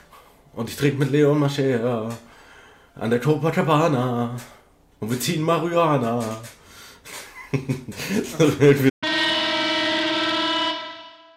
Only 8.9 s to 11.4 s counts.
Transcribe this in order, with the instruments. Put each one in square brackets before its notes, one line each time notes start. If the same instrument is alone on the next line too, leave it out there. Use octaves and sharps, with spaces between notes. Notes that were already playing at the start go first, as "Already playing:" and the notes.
[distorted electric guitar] D#4 E4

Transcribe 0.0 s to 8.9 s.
Und ich trinke mit Leon Mascher an der Copacabana. Und wir ziehen Marihuana. Irgendwie